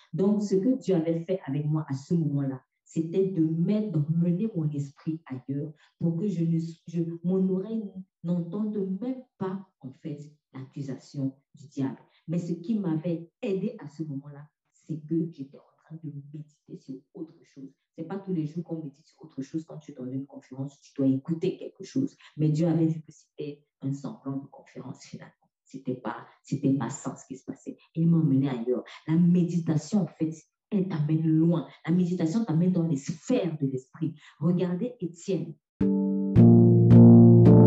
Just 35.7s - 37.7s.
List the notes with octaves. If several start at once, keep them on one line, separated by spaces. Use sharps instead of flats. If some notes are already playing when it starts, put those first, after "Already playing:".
G3 D4 A4
A#2 F3 A#3
A#2 F3 A#3
F3 A3 D4 A4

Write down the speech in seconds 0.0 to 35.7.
Donc, ce que Dieu avait fait avec moi à ce moment-là, c'était de mettre, mener mon esprit ailleurs pour que je ne, je, mon oreille n'entende même pas, en fait, l'accusation du diable. Mais ce qui m'avait aidé à ce moment-là, c'est que j'étais en train de méditer sur autre chose. Ce n'est pas tous les jours qu'on médite sur autre chose. Quand tu es dans une conférence, tu dois écouter quelque chose. Mais Dieu avait vu que c'était un semblant de conférence finalement. C'était pas, c'était pas ça ce qui se passait. il m'a emmené ailleurs. La méditation, en fait, elle t'amène loin. La méditation t'amène dans les sphères de l'esprit. Regardez Étienne.